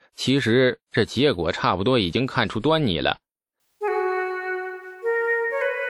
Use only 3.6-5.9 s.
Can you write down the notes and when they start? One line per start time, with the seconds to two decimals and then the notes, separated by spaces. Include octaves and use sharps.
3.81 G#4
3.88 F#4
5.03 A#4
5.51 C#5
5.61 B4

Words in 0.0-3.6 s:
其实这结果差不多已经看出端倪了。